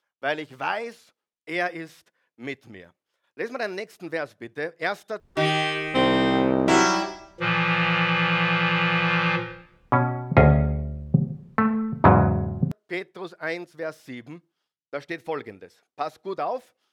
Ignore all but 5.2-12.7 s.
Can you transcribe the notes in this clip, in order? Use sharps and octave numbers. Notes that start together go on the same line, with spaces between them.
D#3 G4
C2 C4
F#3 G3 E4
A#2 E3 F3
B2 C#4
D2 C#4 G#4 D#5 G#5 A#5
A3
E2 G#2 C#3 F#3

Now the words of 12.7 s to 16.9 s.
Petrus 1, Vers 7. Da steht folgendes. Pass gut auf,